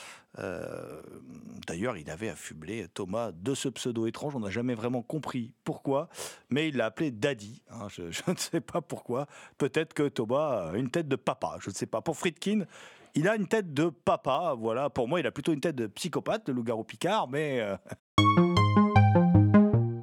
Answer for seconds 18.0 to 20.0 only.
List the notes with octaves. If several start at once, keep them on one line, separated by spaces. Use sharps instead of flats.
G#2 C#6
F3
G#2 C6
G#3
G#2 G5
F3
G#2
G#3
A#2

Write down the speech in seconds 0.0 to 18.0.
Euh, D'ailleurs, il avait affublé Thomas de ce pseudo étrange. On n'a jamais vraiment compris pourquoi, mais il l'a appelé Daddy. hein. je, je ne sais pas pourquoi. Peut-être que Thomas a une tête de papa. Je ne sais pas. Pour Friedkin, il a une tête de papa, voilà. Pour moi, il a plutôt une tête de psychopathe, le loup-garou Picard, mais, euh,